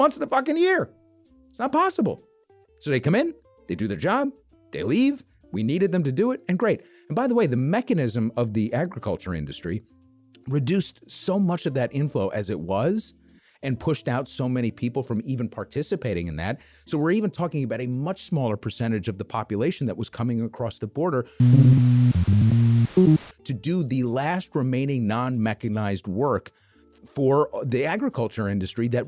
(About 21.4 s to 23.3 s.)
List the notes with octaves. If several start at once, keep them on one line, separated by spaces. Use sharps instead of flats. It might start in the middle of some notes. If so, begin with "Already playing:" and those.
Already playing: B2
C#3
C3
B2
F2
G2
G#2
A2
A#2
F#3
D#3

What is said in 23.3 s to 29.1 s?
to do the last remaining non mechanized work for the agriculture industry that